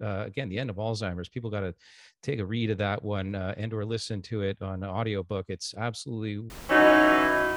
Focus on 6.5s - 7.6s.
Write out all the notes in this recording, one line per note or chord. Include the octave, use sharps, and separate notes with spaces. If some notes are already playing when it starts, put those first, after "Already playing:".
E3 F#3 C#4 D#4 F#4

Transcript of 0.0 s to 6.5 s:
Uh, again, the end of Alzheimer's. People got to take a read of that one uh, and or listen to it on an audiobook. It's absolutely,